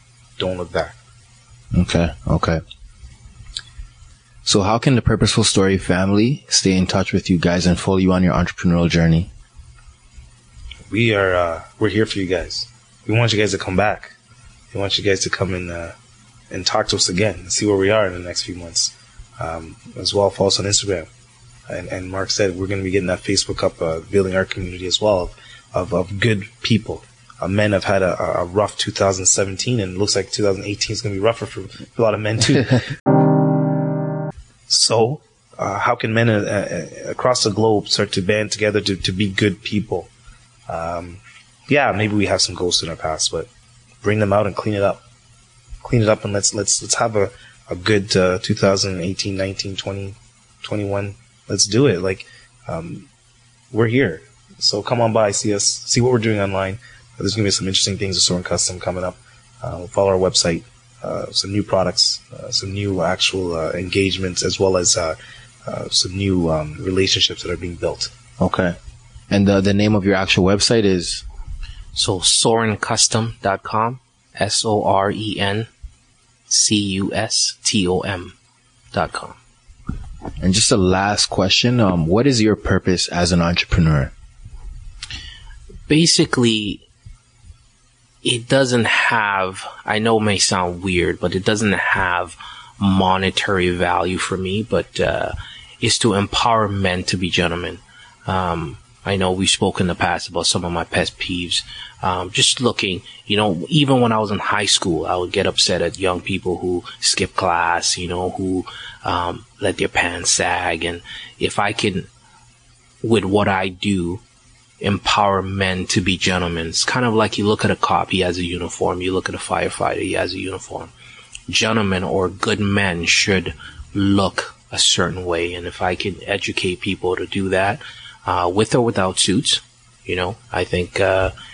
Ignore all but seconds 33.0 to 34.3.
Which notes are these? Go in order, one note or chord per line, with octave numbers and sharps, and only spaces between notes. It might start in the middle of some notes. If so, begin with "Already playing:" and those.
C3 D#3 G3 D4